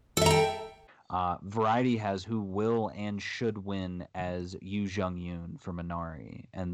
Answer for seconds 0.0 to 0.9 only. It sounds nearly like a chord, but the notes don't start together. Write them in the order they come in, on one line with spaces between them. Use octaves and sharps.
A4 E5 A#5 G5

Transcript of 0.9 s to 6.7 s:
uh, Variety has who will and should win as Yu Jung Yoon for Minari, and